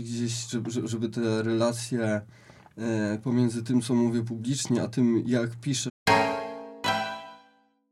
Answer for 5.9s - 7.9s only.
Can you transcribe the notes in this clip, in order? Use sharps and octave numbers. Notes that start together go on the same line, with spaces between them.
A3 C#4 G#4 A#4 C5 G5
B4 E5 G5